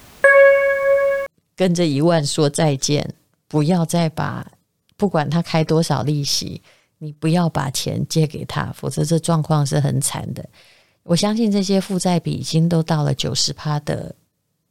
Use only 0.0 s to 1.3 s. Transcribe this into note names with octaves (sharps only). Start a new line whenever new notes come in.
C#5